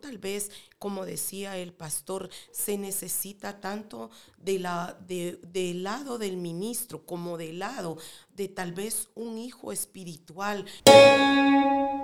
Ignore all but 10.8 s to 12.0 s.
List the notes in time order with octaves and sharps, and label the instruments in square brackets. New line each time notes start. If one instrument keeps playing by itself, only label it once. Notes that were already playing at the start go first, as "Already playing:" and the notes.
[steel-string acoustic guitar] C#4